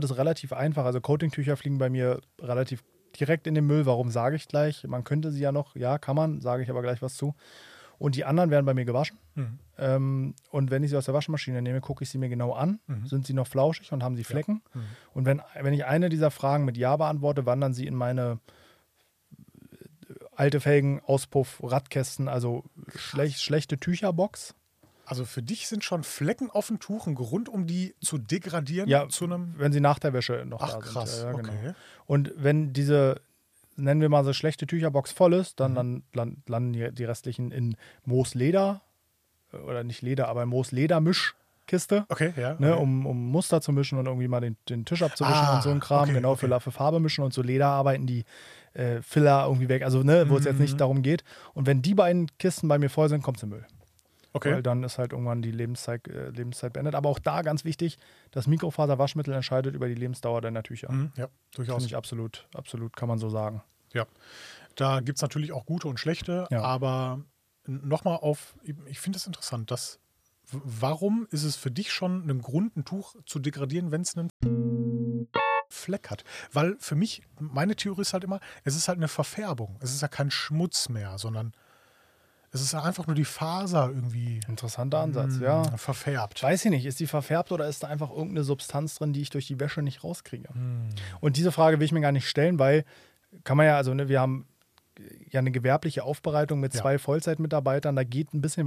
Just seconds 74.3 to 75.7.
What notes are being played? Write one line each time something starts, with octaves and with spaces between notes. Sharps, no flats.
B2 A#3
A#4 C#5 A5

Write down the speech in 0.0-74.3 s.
das relativ einfach. Also Coating-Tücher fliegen bei mir relativ direkt in den Müll. Warum sage ich gleich? Man könnte sie ja noch, ja, kann man, sage ich aber gleich was zu. Und die anderen werden bei mir gewaschen. Mhm. Ähm, und wenn ich sie aus der Waschmaschine nehme, gucke ich sie mir genau an. Mhm. Sind sie noch flauschig und haben sie Flecken? Mhm. Und wenn, wenn ich eine dieser Fragen mit Ja beantworte, wandern sie in meine alte Felgen, Auspuff, Radkästen, also schlecht, schlechte Tücherbox. Also für dich sind schon Flecken auf dem Tuch ein Grund, um die zu degradieren Ja, zu einem. wenn sie nach der Wäsche noch Ach da krass, sind. Ja, ja, genau. okay. Und wenn diese, nennen wir mal so schlechte Tücherbox voll ist, dann, Mhm. dann land- landen die, restlichen in Moosleder äh, oder nicht Leder, aber Moosleder-Mischkiste. Okay, ja. Ne, okay. um, um Muster zu mischen und irgendwie mal den, den Tisch abzuwischen Ah, und so ein Kram. okay, genau, okay. für, für Farbe mischen und so Lederarbeiten, die äh, Filler irgendwie weg. Also, ne, wo es jetzt Mhm. nicht darum geht. Und wenn die beiden Kisten bei mir voll sind, kommt es in Müll. okay. Weil dann ist halt irgendwann die Lebenszeit, äh, Lebenszeit beendet. Aber auch da ganz wichtig, das Mikrofaserwaschmittel entscheidet über die Lebensdauer deiner Tücher. Mhm, ja, durchaus. Finde ich absolut, absolut, kann man so sagen. Ja. Da gibt es natürlich auch gute und schlechte, Ja. aber nochmal auf, ich finde es interessant, dass warum ist es für dich schon ein Grund, ein Tuch zu degradieren, wenn es einen